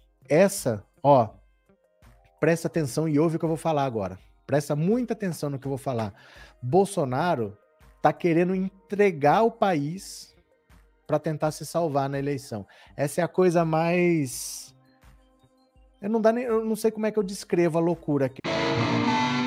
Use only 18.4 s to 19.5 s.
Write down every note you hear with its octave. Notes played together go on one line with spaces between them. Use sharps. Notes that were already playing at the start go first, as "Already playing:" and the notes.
C#4 E4 A#4 C#5 E5
A#2 A#3 D4
B3 A5